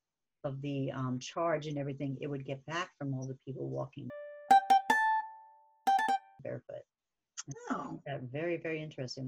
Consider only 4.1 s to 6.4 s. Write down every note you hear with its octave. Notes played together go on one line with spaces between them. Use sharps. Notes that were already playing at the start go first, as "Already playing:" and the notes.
Already playing: D5
G5
G5
A5
G5
A5
G5